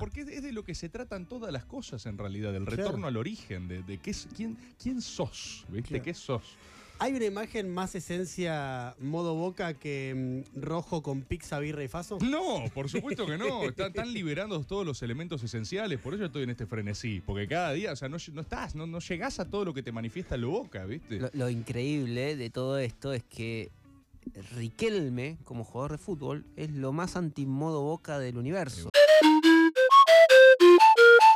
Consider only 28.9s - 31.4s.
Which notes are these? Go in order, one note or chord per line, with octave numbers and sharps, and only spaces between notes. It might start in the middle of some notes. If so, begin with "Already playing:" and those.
D5
D#5
D#4
E4
C5
C#6
E5
C5
F4
A5
A#4
A5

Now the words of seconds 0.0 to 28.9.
Porque es de lo que se tratan todas las cosas en realidad, del Claro. retorno al origen, de, de qué es, quién, quién sos, ¿viste? Claro. ¿Qué sos? ¿Hay una imagen más esencia modo Boca que mm, rojo con pizza, birra y faso? No, por supuesto que no. Están, están liberando todos los elementos esenciales. Por eso estoy en este frenesí. Porque cada día, o sea, no, no estás, no, no llegás a todo lo que te manifiesta lo boca, ¿viste? Lo, lo increíble de todo esto es que Riquelme, como jugador de fútbol, es lo más antimodo boca del universo.